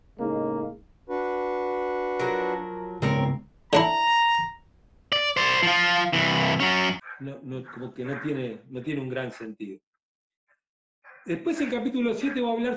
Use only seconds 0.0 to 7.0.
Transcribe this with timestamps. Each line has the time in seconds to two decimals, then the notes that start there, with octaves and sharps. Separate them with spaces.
0.19 A2 C#3 G#3 A#3 D#4
1.09 D4 F#4 B4
2.19 F3 F#3 A#4
3.02 C#3 G#3 B3 C4 A#4 C#5
3.73 D3 D4 E4 A#5
5.12 D5
5.37 C5 D5
5.63 F3 F4
6.13 C2 E3
6.60 F#3 C#4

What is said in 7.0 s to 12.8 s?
no, no- como que no tiene, no tiene un gran sentido. Después el capítulo 7 va a hablar